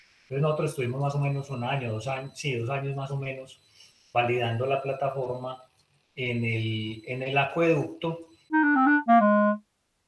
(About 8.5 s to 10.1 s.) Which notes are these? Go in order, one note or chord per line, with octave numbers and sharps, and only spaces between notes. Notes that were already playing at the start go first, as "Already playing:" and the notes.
D#4
D4
C4
D4
A#3
G#3